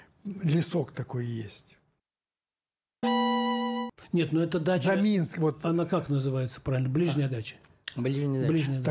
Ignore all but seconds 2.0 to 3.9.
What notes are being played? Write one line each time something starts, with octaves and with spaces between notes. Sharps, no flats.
A#3 B4 G5 B5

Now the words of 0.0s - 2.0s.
лесок такой есть.